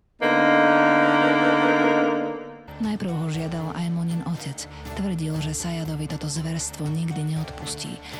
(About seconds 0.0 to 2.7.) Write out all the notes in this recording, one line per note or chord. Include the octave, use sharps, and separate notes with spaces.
D3 A#3 B3 D#4